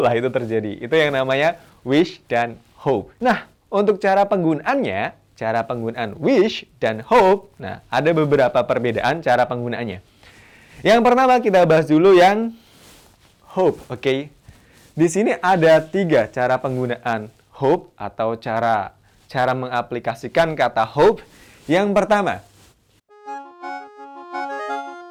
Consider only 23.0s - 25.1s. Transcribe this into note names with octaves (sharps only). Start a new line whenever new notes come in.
G#4
C#4 G#5
F4
C#4 F#5
G#4
C#4
F4
C#4 F#5
G#4 C#5
D#5
C#4 F5
F4